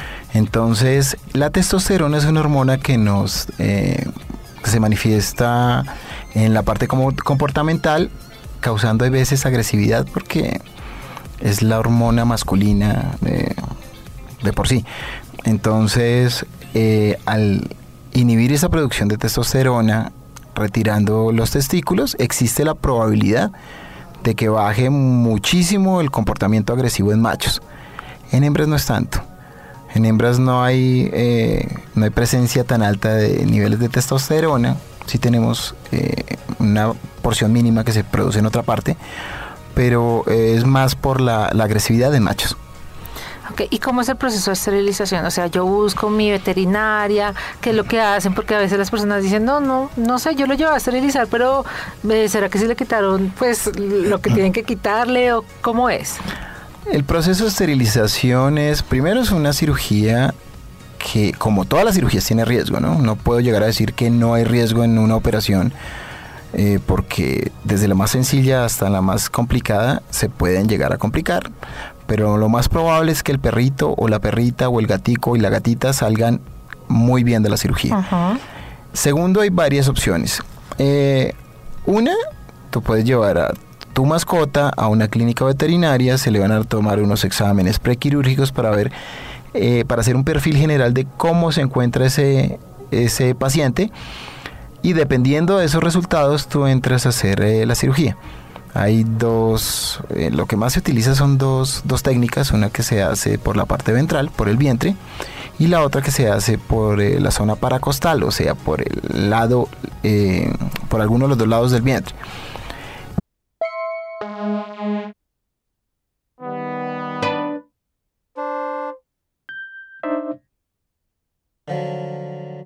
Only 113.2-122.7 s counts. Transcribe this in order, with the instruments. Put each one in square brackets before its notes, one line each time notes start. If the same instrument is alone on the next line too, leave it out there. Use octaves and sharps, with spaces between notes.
[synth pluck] E5 C6 C#7
[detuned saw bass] G#3
[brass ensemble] D#3 G3 B3
[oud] D4 B4
[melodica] D4 [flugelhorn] C5
[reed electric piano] G6
D4 D#4 C5 D5 E5
[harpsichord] D3 F3 F#3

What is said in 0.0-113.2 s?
Entonces, la testosterona es una hormona que nos eh, se manifiesta en la parte como comportamental, causando a veces agresividad, porque es la hormona masculina. De por sí. Entonces, eh, al inhibir esa producción de testosterona, retirando los testículos, existe la probabilidad de que baje muchísimo el comportamiento agresivo en machos. En hembras no es tanto. En hembras no hay, eh, no hay presencia tan alta de niveles de testosterona, sí tenemos eh, una porción mínima que se produce en otra parte, pero es más por la agresividad de machos. ¿Y cómo es el proceso de esterilización? O sea, yo busco mi veterinaria, ¿qué es lo que hacen? Porque a veces las personas dicen, no, no, no sé, yo lo llevo a esterilizar, pero eh, ¿será que sí le quitaron pues lo que tienen que quitarle o cómo es? El proceso de esterilización es, primero es una cirugía que, como todas las cirugías, tiene riesgo, ¿no? No puedo llegar a decir que no hay riesgo en una operación, eh, porque desde la más sencilla hasta la más complicada se pueden llegar a complicar pero lo más probable es que el perrito o la perrita o el gatico y la gatita salgan muy bien de la cirugía. Segundo, hay varias opciones. Eh, una, tú puedes llevar a tu mascota a una clínica veterinaria, se le van a tomar unos exámenes prequirúrgicos para ver, eh, para hacer un perfil general de cómo se encuentra ese, ese paciente y dependiendo de esos resultados tú entras a hacer eh, la cirugía. Hay dos, eh, lo que más se utiliza son dos, dos, técnicas, una que se hace por la parte ventral, por el vientre, y la otra que se hace por eh, la zona paracostal, o sea, por el lado, por alguno de los dos lados del vientre.